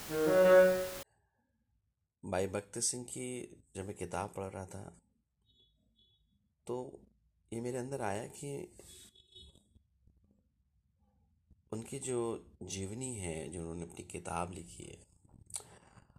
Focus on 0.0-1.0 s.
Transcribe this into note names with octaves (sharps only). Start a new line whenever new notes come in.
D#3
F#3
F#3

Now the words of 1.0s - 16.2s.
भाई भक्त सिंह की जब मैं किताब पढ़ रहा था तो ये मेरे अंदर आया कि उनकी जो जीवनी है, जो उन्होंने अपनी किताब लिखी है,